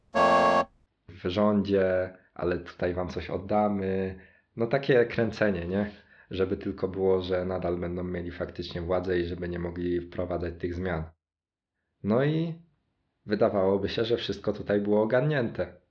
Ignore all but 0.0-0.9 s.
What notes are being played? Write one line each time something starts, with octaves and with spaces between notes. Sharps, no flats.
F2 A3 A#3 C#5